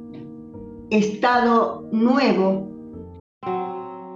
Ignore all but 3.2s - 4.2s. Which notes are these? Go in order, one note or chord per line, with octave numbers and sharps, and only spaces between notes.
F#3 C4